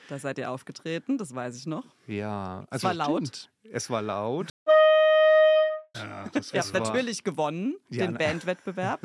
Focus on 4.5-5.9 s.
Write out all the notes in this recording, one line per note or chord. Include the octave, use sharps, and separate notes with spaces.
D#5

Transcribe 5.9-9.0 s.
Ja, das Ihr war habt war- natürlich gewonnen, Ja, den Bandwettbewerb.